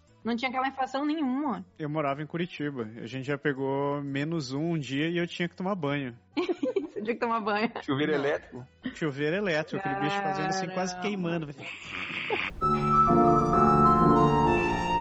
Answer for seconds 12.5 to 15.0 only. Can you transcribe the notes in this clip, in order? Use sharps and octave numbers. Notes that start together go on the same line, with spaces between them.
D2 E6
D6
D3 F3 A#3 F4
E6
D6
D2 E6
C6
D3 F3 A#3 F4
A#5
A#1 A5
A#5